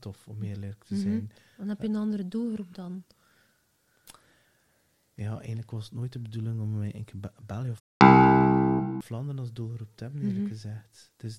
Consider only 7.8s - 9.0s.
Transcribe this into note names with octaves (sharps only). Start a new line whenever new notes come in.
C2